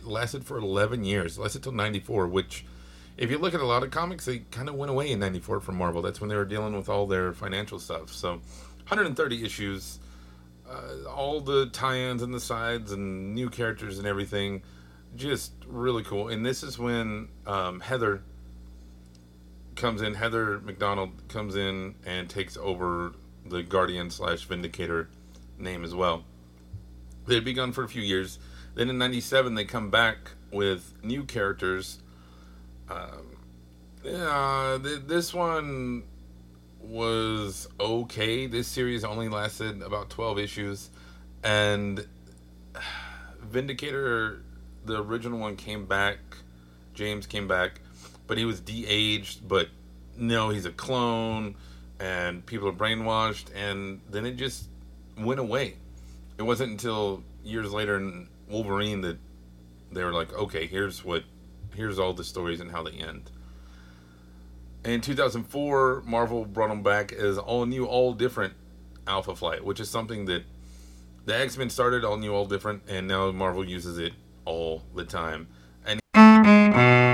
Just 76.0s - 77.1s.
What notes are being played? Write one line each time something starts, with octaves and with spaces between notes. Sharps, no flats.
A3
G#3
B2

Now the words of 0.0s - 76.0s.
lasted for 11 years. It lasted till 94, which, if you look at a lot of comics, they kind of went away in 94 from Marvel. That's when they were dealing with all their financial stuff. So, 130 issues, uh, all the tie ins and the sides and new characters and everything. Just really cool. And this is when um, Heather comes in, Heather McDonald comes in and takes over the Guardian slash Vindicator name as well. They'd be gone for a few years then in '97 they come back with new characters. Um, yeah, th- this one was okay. This series only lasted about 12 issues, and Vindicator, the original one, came back. James came back, but he was de-aged. But no, he's a clone, and people are brainwashed, and then it just went away. It wasn't until years later in Wolverine that they were like, okay, here's what, here's all the stories and how they end. In 2004, Marvel brought them back as all new, all different Alpha Flight, which is something that the X Men started all new, all different, and now Marvel uses it all the time. And